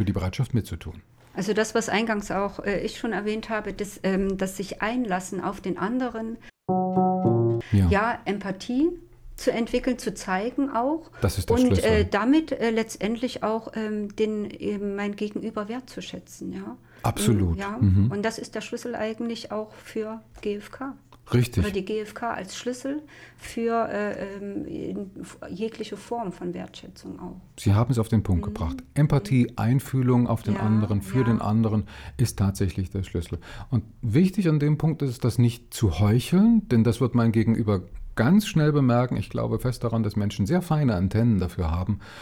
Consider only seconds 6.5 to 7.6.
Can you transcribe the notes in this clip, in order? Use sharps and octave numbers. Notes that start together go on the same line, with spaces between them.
F#3
F#3
A#2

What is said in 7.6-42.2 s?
ja, ja Empathie, zu entwickeln, zu zeigen auch. Das ist der und äh, damit äh, letztendlich auch ähm, den, eben mein Gegenüber wertzuschätzen. Ja? Absolut. Und, ja? Mhm. und das ist der Schlüssel eigentlich auch für GFK. Richtig. Oder die GfK als Schlüssel für äh, ähm, jegliche Form von Wertschätzung auch. Sie haben es auf den Punkt mhm. gebracht. Empathie, Einfühlung auf den ja, anderen, für ja. den anderen ist tatsächlich der Schlüssel. Und wichtig an dem Punkt ist es, das nicht zu heucheln, denn das wird mein Gegenüber ganz schnell bemerken, ich glaube fest daran, dass Menschen sehr feine Antennen dafür haben,